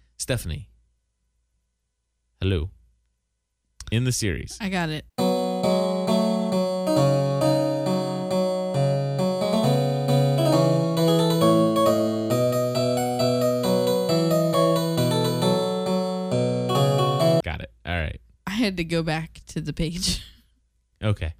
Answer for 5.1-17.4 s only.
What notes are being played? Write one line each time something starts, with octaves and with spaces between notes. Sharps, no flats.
F#3 B3
F#3 G#3
F#3 A3
F#3
D#4
C#3 C#4
C#3 D#4
F#3
F#3
C#3
F#3
G#3
A3
C#3 B3
C#3 B3
E4
D#4
E3 C#4
E3 B4
G#4
A4
B4
A2 C#5
C#5
A2 D#5
B2 D#5
D#5
B2 E5
F#5
B2 E5
D#5
F#3 B4
B4
E3 E5
D#5
E3 C#5
B4
B2 B4
A4
B4
F#3 A4
F#3
B2
F#4
C#3 G#4
F#4
E3 E4